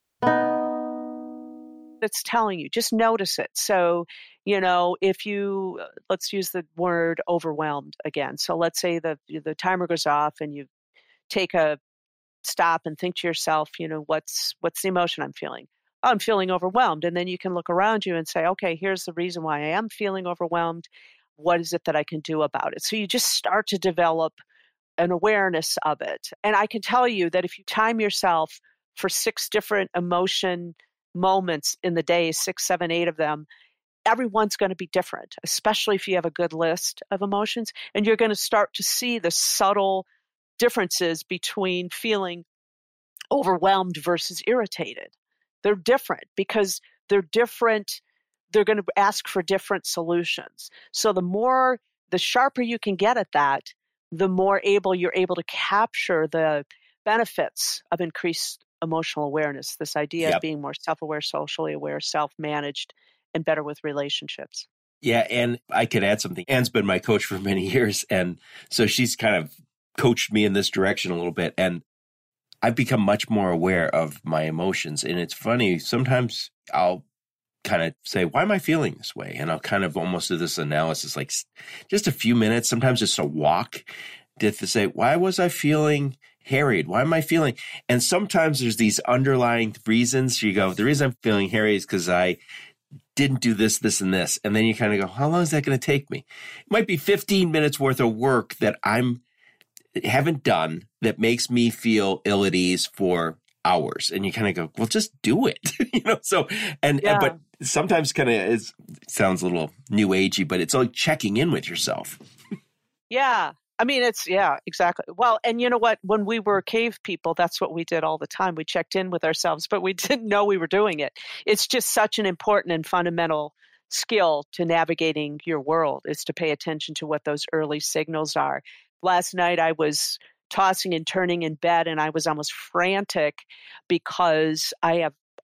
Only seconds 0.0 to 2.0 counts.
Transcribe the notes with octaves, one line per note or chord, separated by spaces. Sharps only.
B3 D#4